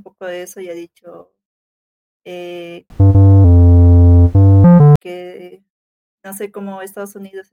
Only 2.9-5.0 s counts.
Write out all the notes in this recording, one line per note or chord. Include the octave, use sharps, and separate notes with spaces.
G2
G2
F2
G2
F3
D3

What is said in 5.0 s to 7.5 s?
que no sé cómo Estados Unidos